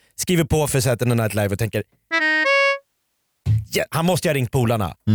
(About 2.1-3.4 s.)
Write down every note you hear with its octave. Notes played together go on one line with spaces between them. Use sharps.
E4
D#4
C#5